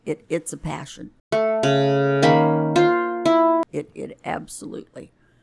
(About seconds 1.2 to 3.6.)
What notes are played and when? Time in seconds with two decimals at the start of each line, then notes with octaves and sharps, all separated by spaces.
1.32 A3
1.63 C#3
2.22 D#3 A#3 C#4 B5
2.76 F4 C5
3.25 E4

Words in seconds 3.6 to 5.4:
It, it absolutely.